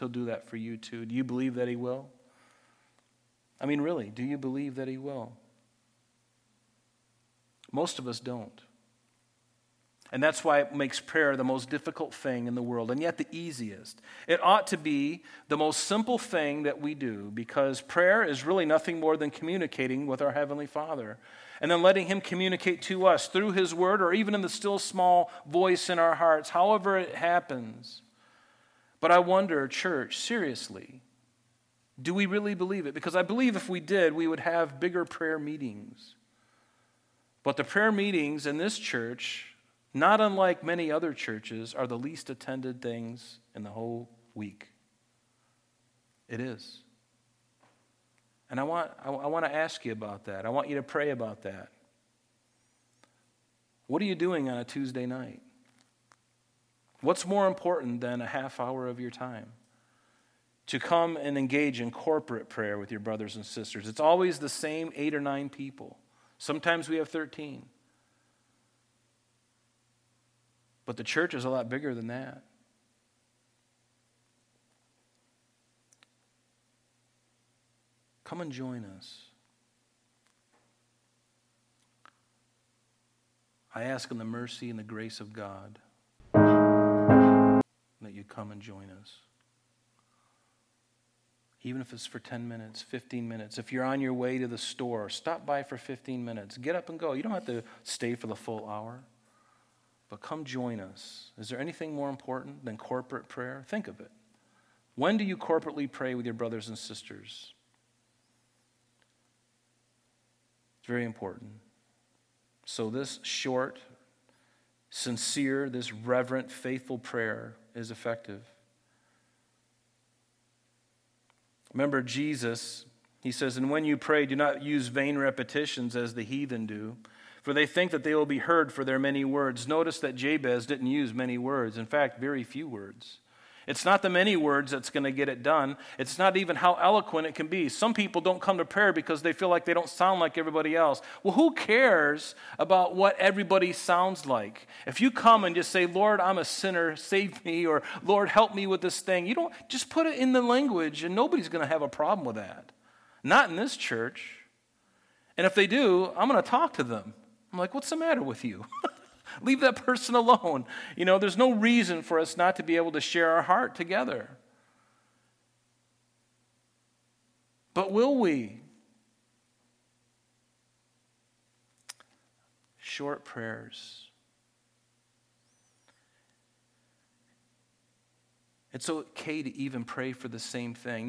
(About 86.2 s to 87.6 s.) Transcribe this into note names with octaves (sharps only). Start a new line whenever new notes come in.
A2 G#3 D#4
A2 G#3 C4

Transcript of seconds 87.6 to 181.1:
that you come and join us. Even if it's for 10 minutes, 15 minutes. If you're on your way to the store, stop by for 15 minutes. Get up and go. You don't have to stay for the full hour. But come join us. Is there anything more important than corporate prayer? Think of it. When do you corporately pray with your brothers and sisters? It's very important. So, this short, sincere, this reverent, faithful prayer is effective. Remember, Jesus, he says, And when you pray, do not use vain repetitions as the heathen do, for they think that they will be heard for their many words. Notice that Jabez didn't use many words, in fact, very few words. It's not the many words that's going to get it done. It's not even how eloquent it can be. Some people don't come to prayer because they feel like they don't sound like everybody else. Well, who cares about what everybody sounds like? If you come and just say, Lord, I'm a sinner, save me, or Lord, help me with this thing, you don't just put it in the language and nobody's going to have a problem with that. Not in this church. And if they do, I'm going to talk to them. I'm like, what's the matter with you? Leave that person alone. You know, there's no reason for us not to be able to share our heart together. But will we? Short prayers. It's okay to even pray for the same thing.